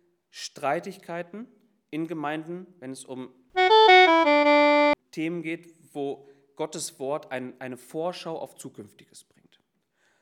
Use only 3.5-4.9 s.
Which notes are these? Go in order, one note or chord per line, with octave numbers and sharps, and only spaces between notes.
F#4
A4
F#4
E4
D4
D4